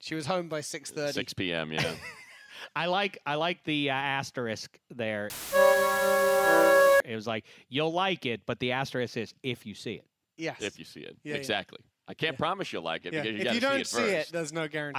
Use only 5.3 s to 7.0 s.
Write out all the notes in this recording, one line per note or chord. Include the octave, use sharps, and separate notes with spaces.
G3 C#5
G3
G3
G3
E3 C#5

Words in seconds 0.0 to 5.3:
She was home by 6:30. 6 p.m. Yeah. I like I like the uh, asterisk there.